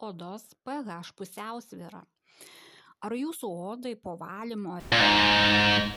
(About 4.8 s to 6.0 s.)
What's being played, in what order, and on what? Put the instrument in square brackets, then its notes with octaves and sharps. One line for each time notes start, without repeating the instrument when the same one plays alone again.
[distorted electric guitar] A#2
G#2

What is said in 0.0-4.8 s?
odos pH pusiausvyrą. Ar jūsų odai po valymo